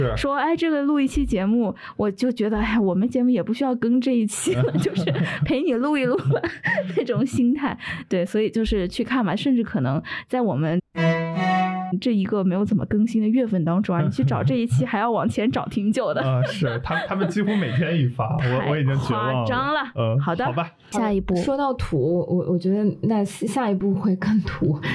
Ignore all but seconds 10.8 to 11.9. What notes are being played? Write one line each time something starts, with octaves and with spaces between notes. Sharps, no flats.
E3 E4
F#3 F#4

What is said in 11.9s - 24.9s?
这一个没有怎么更新的月份当中啊，你去找这一期还要往前找挺久的啊。是他他们几乎每天一发，我我已经夸张了。嗯，好的，好吧。下一步说到土，我我觉得那下一步会更土，